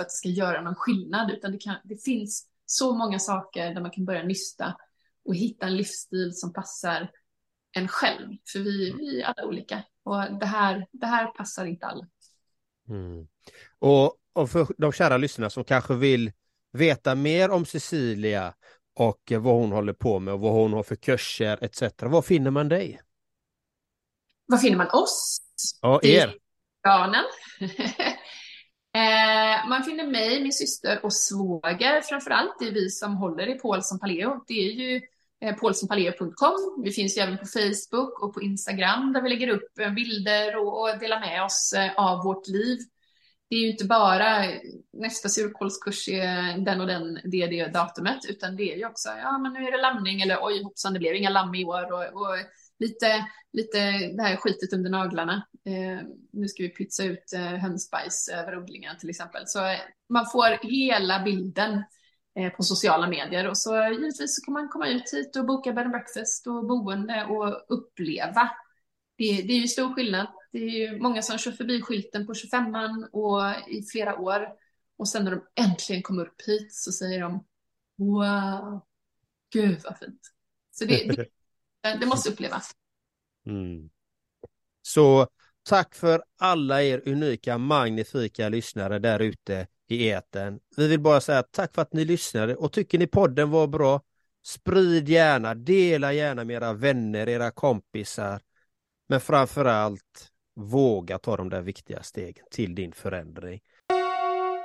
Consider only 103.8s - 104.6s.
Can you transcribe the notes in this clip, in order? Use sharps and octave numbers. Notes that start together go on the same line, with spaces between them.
F#4 F5